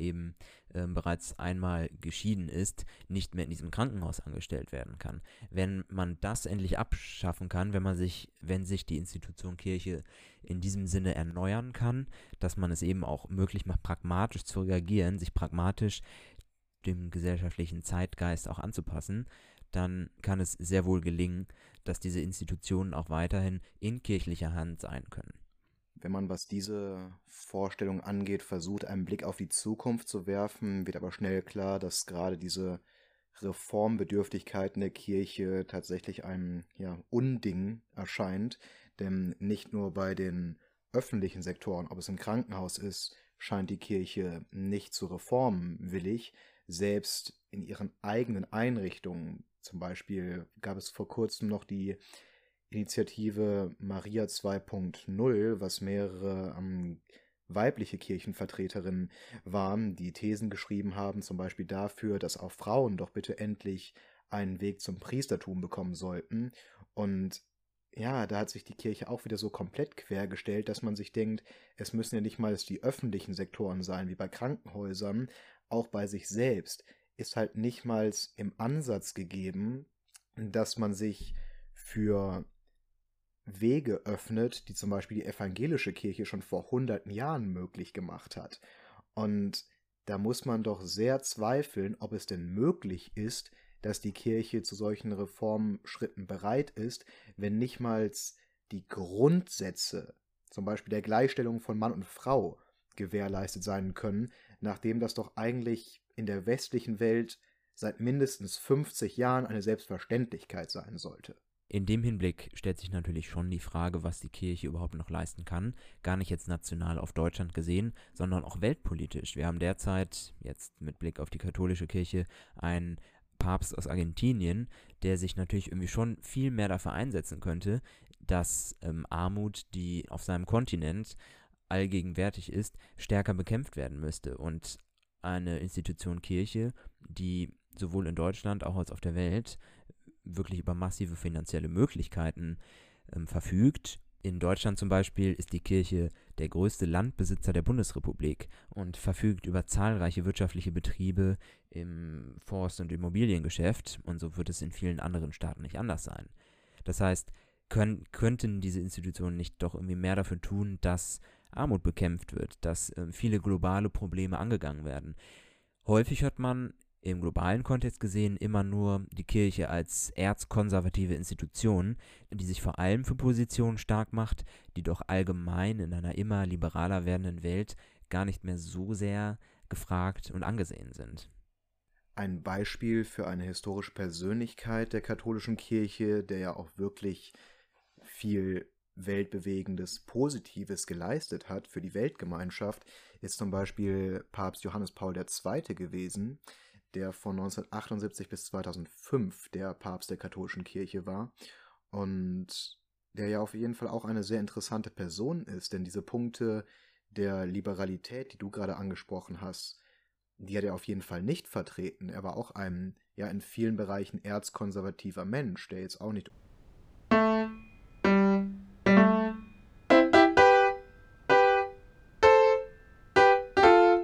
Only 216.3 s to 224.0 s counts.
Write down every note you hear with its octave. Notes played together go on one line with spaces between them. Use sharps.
A3
G3
G3
A3
C4 E4
E4 G4
G4 B4
G4 B4
A4 C5
G4 B4
G4
F4 A4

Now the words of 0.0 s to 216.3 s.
eben ähm, bereits einmal geschieden ist, nicht mehr in diesem Krankenhaus angestellt werden kann. Wenn man das endlich abschaffen kann, wenn man sich, wenn sich die Institution Kirche in diesem Sinne erneuern kann, dass man es eben auch möglich macht, pragmatisch zu reagieren, sich pragmatisch dem gesellschaftlichen Zeitgeist auch anzupassen, dann kann es sehr wohl gelingen, dass diese Institutionen auch weiterhin in kirchlicher Hand sein können. Wenn man, was diese Vorstellung angeht, versucht, einen Blick auf die Zukunft zu werfen, wird aber schnell klar, dass gerade diese Reformbedürftigkeiten der Kirche tatsächlich einem ja, Unding erscheint. Denn nicht nur bei den öffentlichen Sektoren, ob es im Krankenhaus ist, scheint die Kirche nicht zu reformwillig. Selbst in ihren eigenen Einrichtungen, zum Beispiel gab es vor kurzem noch die Initiative Maria 2.0, was mehrere ähm, weibliche Kirchenvertreterinnen waren, die Thesen geschrieben haben, zum Beispiel dafür, dass auch Frauen doch bitte endlich einen Weg zum Priestertum bekommen sollten. Und ja, da hat sich die Kirche auch wieder so komplett quergestellt, dass man sich denkt, es müssen ja nicht mal die öffentlichen Sektoren sein, wie bei Krankenhäusern, auch bei sich selbst ist halt nicht mal im Ansatz gegeben, dass man sich für Wege öffnet, die zum Beispiel die evangelische Kirche schon vor hunderten Jahren möglich gemacht hat. Und da muss man doch sehr zweifeln, ob es denn möglich ist, dass die Kirche zu solchen Reformschritten bereit ist, wenn nicht mal die Grundsätze, zum Beispiel der Gleichstellung von Mann und Frau, gewährleistet sein können, nachdem das doch eigentlich in der westlichen Welt seit mindestens 50 Jahren eine Selbstverständlichkeit sein sollte. In dem Hinblick stellt sich natürlich schon die Frage, was die Kirche überhaupt noch leisten kann. Gar nicht jetzt national auf Deutschland gesehen, sondern auch weltpolitisch. Wir haben derzeit, jetzt mit Blick auf die katholische Kirche, einen Papst aus Argentinien, der sich natürlich irgendwie schon viel mehr dafür einsetzen könnte, dass ähm, Armut, die auf seinem Kontinent allgegenwärtig ist, stärker bekämpft werden müsste. Und eine Institution Kirche, die sowohl in Deutschland auch als auf der Welt wirklich über massive finanzielle Möglichkeiten ähm, verfügt. In Deutschland zum Beispiel ist die Kirche der größte Landbesitzer der Bundesrepublik und verfügt über zahlreiche wirtschaftliche Betriebe im Forst- und Immobiliengeschäft und so wird es in vielen anderen Staaten nicht anders sein. Das heißt, können, könnten diese Institutionen nicht doch irgendwie mehr dafür tun, dass Armut bekämpft wird, dass äh, viele globale Probleme angegangen werden. Häufig hört man im globalen Kontext gesehen immer nur die Kirche als erzkonservative Institution, die sich vor allem für Positionen stark macht, die doch allgemein in einer immer liberaler werdenden Welt gar nicht mehr so sehr gefragt und angesehen sind. Ein Beispiel für eine historische Persönlichkeit der katholischen Kirche, der ja auch wirklich viel weltbewegendes Positives geleistet hat für die Weltgemeinschaft, ist zum Beispiel Papst Johannes Paul II. gewesen, der von 1978 bis 2005 der Papst der katholischen Kirche war und der ja auf jeden Fall auch eine sehr interessante Person ist, denn diese Punkte der Liberalität, die du gerade angesprochen hast, die hat er auf jeden Fall nicht vertreten. Er war auch ein, ja, in vielen Bereichen erzkonservativer Mensch, der jetzt auch nicht